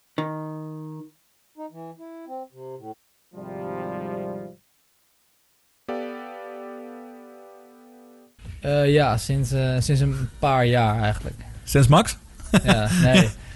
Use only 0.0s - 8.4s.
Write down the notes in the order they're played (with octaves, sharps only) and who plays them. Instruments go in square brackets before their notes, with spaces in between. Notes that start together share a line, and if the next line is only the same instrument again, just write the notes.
[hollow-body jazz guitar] D#3
[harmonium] D#4
E3
E4
C4
C3
A2
[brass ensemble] G#1 C3 F3 G3
[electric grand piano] B3 G4 A4 D5 F5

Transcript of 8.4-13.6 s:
Ja, sinds, sinds een paar jaar eigenlijk. Sinds Max? Ja, nee.